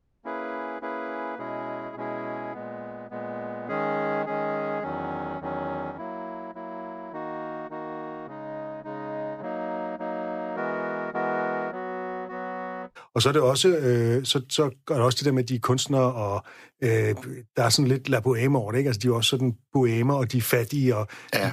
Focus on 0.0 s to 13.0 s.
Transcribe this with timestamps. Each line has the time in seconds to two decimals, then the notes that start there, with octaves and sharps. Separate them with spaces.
0.24 A#3 C#4 E4 G#4 B4
0.81 A#3 C#4 E4 G#4 B4
1.39 B2 G#3 C#4 E4 G#4
1.96 B2 G#3 C#4 E4 G#4
2.53 A#2 G#3 B3
3.11 A#2 G#3 B3
3.68 D#3 G#3 C#4 G#4
4.26 D#3 G#3 C#4 G#4
4.82 E2 D#3 F#3 C#4
5.40 E2 D#3 F#3 C#4
5.98 F#3 A#3 E4
6.55 F#3 A#3 E4
7.12 D#3 A#3 D#4 F#4
7.69 D#3 A#3 D#4 F#4
8.27 C#3 G#3 D#4
8.84 C#3 G#3 D#4
9.42 F#3 A#3 D#4
9.99 F#3 A#3 D#4
10.56 E3 G#3 B3 F#4 A#4
11.13 E3 G#3 B3 F#4 A#4
11.71 F#3 B3 F#4
12.28 F#3 B3 F#4